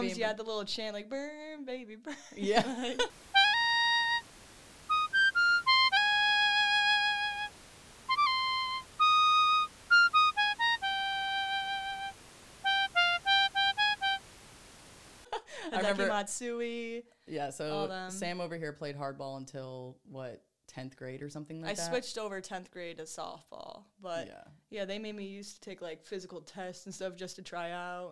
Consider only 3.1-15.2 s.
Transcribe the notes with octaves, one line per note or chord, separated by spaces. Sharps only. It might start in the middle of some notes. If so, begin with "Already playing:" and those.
G5
G#5
A#5
D#6
G6
F6
C6
G5
G#5
C6
D6
C6
D#6
F6
D#6
G#5
A#5
G5
G5
F5
G5
G5
G#5
G5